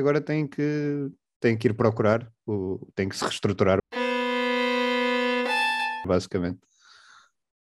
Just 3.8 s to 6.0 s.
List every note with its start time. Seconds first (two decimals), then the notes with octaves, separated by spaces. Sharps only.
3.93 B3 C5
5.47 G#5 A5